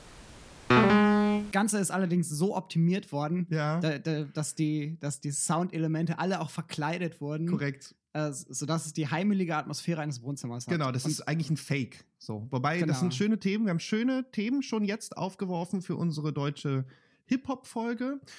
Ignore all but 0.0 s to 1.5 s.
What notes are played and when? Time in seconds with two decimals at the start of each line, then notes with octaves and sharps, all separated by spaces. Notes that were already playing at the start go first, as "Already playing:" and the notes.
0.70 B2
0.77 A3
0.83 G3
0.90 G#3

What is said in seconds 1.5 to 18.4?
Ganze ist allerdings so optimiert worden, ja, da, da, dass, die, dass die Soundelemente alle auch verkleidet wurden, korrekt. äh, sodass es die heimelige Atmosphäre eines Wohnzimmers hat. Genau, das Und ist eigentlich ein Fake. So, wobei Genau. das sind schöne Themen. Wir haben schöne Themen schon jetzt aufgeworfen für unsere deutsche Hip-Hop-Folge.